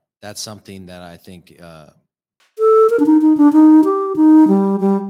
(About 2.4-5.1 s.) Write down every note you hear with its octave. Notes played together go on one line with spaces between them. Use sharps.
A4
A#4
D4
D#4
D#4
D4
D#4
G4
D#4
G3
G3